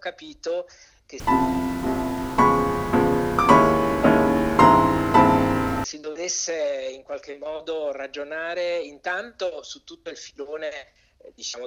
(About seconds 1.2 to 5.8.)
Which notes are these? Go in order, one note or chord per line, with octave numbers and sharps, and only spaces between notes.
C2 C3 F3 A5 B5
C2 C3 F3
E2 C#3 F3 G#3 B5 C#6
E2 C#3 F3 G#3
D6
D#2 D#3 G#3 C#4 E4 B5 C#6
D#2 D#3 G#3 C#4 E4
G2 D#3 G#3 C4 E4 A#5 C6
G2 D#3 G#3 C4 E4 A5 B5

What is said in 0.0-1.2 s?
capito che